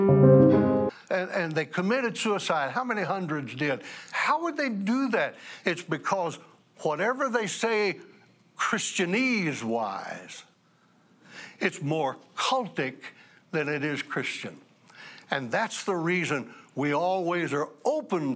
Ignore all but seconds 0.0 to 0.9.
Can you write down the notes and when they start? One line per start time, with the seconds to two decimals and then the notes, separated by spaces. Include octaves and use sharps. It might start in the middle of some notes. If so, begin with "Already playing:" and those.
Already playing: G3
0.09 C#3
0.23 C4
0.38 G#2
0.52 G#3 C4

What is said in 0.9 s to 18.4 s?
And, and they committed suicide. How many hundreds did? How would they do that? It's because whatever they say Christianese wise, it's more cultic than it is Christian. And that's the reason we always are open